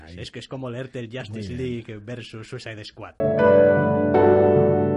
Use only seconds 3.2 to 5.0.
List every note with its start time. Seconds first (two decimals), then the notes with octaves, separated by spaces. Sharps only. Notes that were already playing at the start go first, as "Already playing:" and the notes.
Already playing: G2 D3 A3 C#5 E5
3.38 G2 B4 D5
3.77 D3 A3
4.14 G2 F#4 A4
4.52 D3 A3